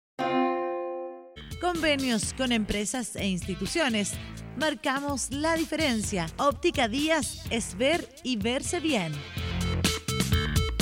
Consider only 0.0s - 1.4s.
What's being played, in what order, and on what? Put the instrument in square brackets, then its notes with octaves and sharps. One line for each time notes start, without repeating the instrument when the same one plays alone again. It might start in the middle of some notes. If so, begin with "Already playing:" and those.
[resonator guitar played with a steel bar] C4 F4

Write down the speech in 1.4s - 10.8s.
convenios con empresas e instituciones. Marcamos la diferencia. Óptica Díaz es ver y verse bien.